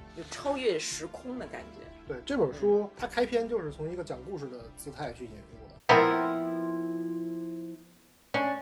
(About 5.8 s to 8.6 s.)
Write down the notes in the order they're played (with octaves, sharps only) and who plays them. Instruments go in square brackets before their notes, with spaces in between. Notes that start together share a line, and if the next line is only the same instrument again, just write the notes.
[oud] F3 E4 E5 [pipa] B3 C4 A#4
[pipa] C#4 [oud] D4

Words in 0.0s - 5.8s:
就超越时空的感觉。对这本书，它开篇就是从一个讲故事的姿态去引入的。